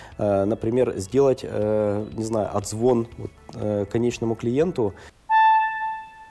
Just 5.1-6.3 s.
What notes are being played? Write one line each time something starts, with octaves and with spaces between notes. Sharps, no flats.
A5